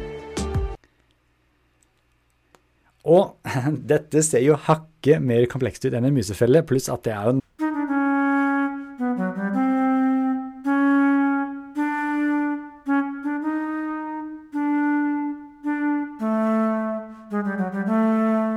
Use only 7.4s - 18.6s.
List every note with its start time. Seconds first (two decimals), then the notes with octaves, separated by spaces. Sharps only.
7.60 D#4
7.74 D4
7.87 C#4
8.99 B3
9.17 F#3
9.35 G3
9.54 C4
10.65 C#4
11.76 D4
12.86 C#4
13.24 D4
13.42 D#4
14.53 D4
15.64 D4
16.20 A3
17.31 G#3
17.45 G3
17.58 F#3
17.72 G3
17.86 A3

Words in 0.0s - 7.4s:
Og dette ser jo hakket mer komplekst ut enn en musefelle, pluss at det er en